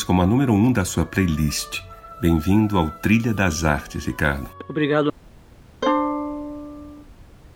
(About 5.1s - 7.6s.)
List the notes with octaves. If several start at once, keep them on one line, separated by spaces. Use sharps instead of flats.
D4 C5